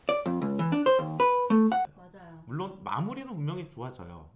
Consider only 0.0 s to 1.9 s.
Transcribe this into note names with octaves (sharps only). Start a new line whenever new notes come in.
D5
F2
C#2
E3
D4
C5
D#2
B4
A3
F#5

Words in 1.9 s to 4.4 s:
음. 맞아요. 물론 마무리는 분명히 좋아져요.